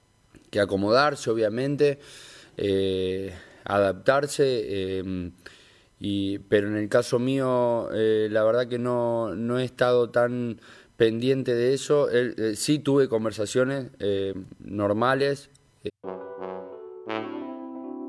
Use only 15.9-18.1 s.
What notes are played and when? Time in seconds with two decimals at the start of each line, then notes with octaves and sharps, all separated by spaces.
16.04 F#2 G4 B4
16.21 G4 B4
16.38 F#2
16.72 F#4 A4
17.07 A2 E4 G4
17.15 D4 F#4
17.24 C4 E4
17.33 D4
17.41 C4 E4
17.75 C4 E4
17.84 D4 F#4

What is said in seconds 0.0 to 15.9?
que, acomodarse obviamente, eh, adaptarse pero en el caso mío, eh, la verdad que no, no, he estado tan pendiente de eso. Eh, sí tuve conversaciones eh, normales,